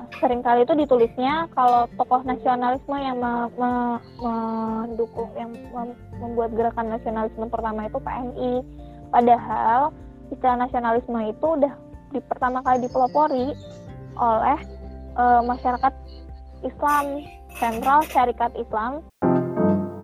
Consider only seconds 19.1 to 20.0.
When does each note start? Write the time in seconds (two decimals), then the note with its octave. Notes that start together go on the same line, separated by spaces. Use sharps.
19.22 C3 F3 C4 D#4 G4
19.56 G2 F3 A3 D#4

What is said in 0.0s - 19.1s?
sering kali itu ditulisnya kalau tokoh nasionalisme yang me- me- mendukung yang mem- membuat gerakan nasionalisme pertama itu PNI padahal istilah nasionalisme itu udah di pertama kali dipelopori oleh eh, masyarakat Islam Sentral Syarikat Islam